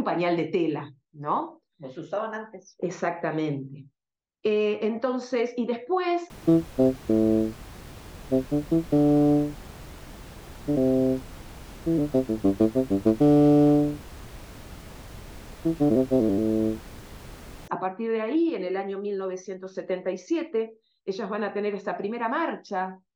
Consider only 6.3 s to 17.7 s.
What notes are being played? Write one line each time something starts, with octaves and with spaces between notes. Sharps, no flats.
E3
C3
A2
C3
D3
E3
D3
D3
C3
E3
D3
C3
A2
G2
A2
C3
G2
A2
D3
E3
D3
A2
C3
C3
A2
G2
A2